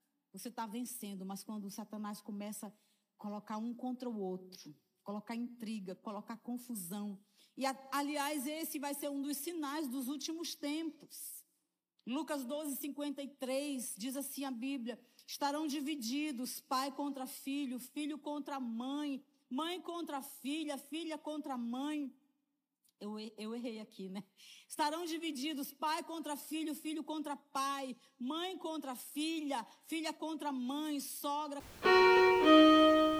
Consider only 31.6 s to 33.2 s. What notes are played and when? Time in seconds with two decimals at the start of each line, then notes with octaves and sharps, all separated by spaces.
31.83 F#4 A#4
32.41 D#4 D#5